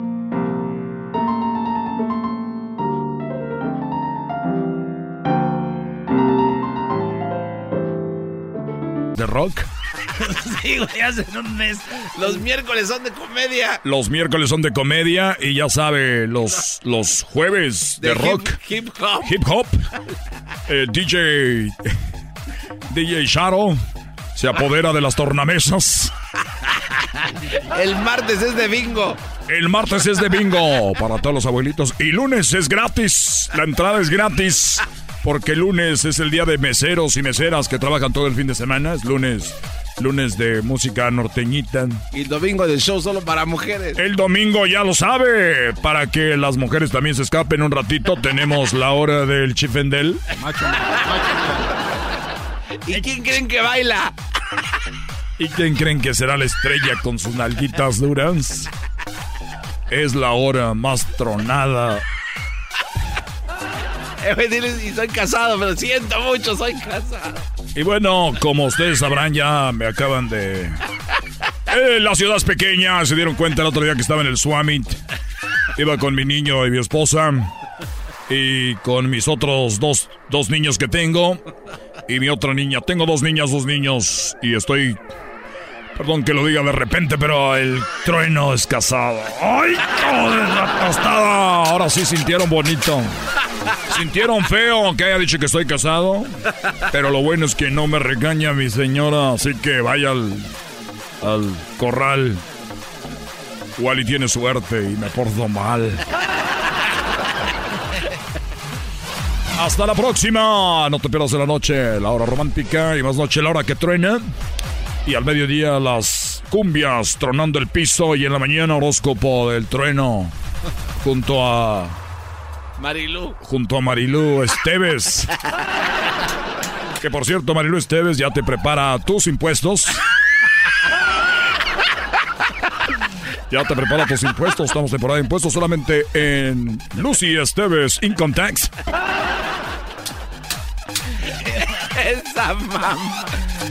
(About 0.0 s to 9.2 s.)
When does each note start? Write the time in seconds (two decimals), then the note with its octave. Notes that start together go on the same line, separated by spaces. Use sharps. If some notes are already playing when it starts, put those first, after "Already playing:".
Already playing: A#2 F3 A#3
0.32 C2 A#2 F3 A#3
1.14 A#2 A3 A#5
1.28 C6
1.42 A#5
1.55 A5
1.66 A#5
1.75 A5
1.86 A5
1.96 A#2 A3
2.10 C6
2.24 C6
2.78 D2 D3 G3 A#3 A#5
3.20 E5
3.30 C5
3.40 A#4
3.51 A#4
3.61 F2 D3 A3 G5
3.82 A5
3.92 A#5
4.02 A#5
4.16 A5
4.29 F5
4.43 F2 E3 G3
5.25 D2 D3 F3 A#3 G5
6.07 C2 C3 G3 A#3 A5
6.18 A#5
6.28 A5
6.38 A#5
6.49 A#5
6.63 C6
6.76 A#5
6.90 A2 E3 G3 C6
7.00 A5
7.10 A5
7.21 F5
7.31 C5
7.72 G2 E3 A3 C5
8.54 D2 D3 A3
8.68 A4
8.82 E4
8.96 D4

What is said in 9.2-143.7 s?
de rock. sí, güey, hace un mes. Los miércoles son de comedia. Los miércoles son de comedia y ya sabe, los, los jueves de, De rock. hip- hip hop. Hip hop. Eh, DJ. DJ Sharo se apodera de las tornamesas. El martes es de bingo. El martes es de bingo para todos los abuelitos. Y lunes es gratis. La entrada es gratis. Porque lunes es el día de meseros y meseras que trabajan todo el fin de semana. Es lunes. Lunes de música norteñita. Y el domingo del show solo para mujeres. El domingo ya lo sabe. Para que las mujeres también se escapen un ratito, tenemos la hora del chifendel. ¿Y quién creen que baila? ¿Y quién creen que será la estrella con sus nalguitas duras? Es la hora más tronada. Eh, y soy casado, pero siento mucho, soy casado. Y bueno, como ustedes sabrán, ya me acaban de... Eh, la ciudad es pequeña, se dieron cuenta el otro día que estaba en el Swamit. Iba con mi niño y mi esposa. Y con mis otros dos, dos niños que tengo. Y mi otra niña. Tengo dos niñas, dos niños. Y estoy... Perdón que lo diga de repente, pero el trueno es casado. ¡Ay, hijo de la! Ahora sí sintieron bonito. Sintieron feo que haya dicho que estoy casado. Pero lo bueno es que no me regaña mi señora. Así que vaya al, al corral. Wally tiene suerte y me porto mal. Hasta la próxima. No te pierdas de la noche, la hora romántica y más noche la hora que truena. Y al mediodía las cumbias tronando el piso y en la mañana horóscopo del trueno junto a Marilu. junto a Marilú Esteves. Que por cierto, Marilu Esteves ya te prepara tus impuestos. Ya te prepara tus impuestos. Estamos temporada de impuestos solamente en Lucy Esteves Income Tax. Esa mamá.